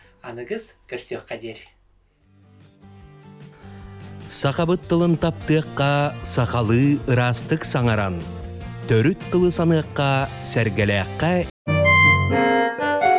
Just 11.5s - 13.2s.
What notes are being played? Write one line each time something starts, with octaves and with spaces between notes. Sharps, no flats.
F#2 D#3 D5
C6
F#2 C#3
A#3 C4 G#4 A4
D4 B4 D5
F#4 G#4 F5 F#5